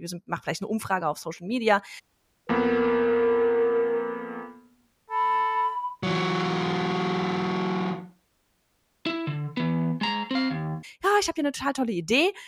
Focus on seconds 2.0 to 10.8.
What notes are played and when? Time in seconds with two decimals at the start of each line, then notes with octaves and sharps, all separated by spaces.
2.49 F2 A#3 B3 A#4
5.10 A4 B5
6.03 E3 F#3
9.06 E4
9.27 D3
9.57 E3 B3
10.01 G#3 A#5
10.31 C4 F5
10.51 D#2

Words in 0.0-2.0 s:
mache vielleicht eine Umfrage auf Social Media.